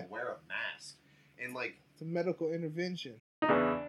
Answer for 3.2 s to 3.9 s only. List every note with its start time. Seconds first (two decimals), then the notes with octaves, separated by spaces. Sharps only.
3.42 D#4
3.48 E2 C#3 E3 D4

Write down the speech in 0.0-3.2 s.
to wear a mask? And like, It's a medical intervention.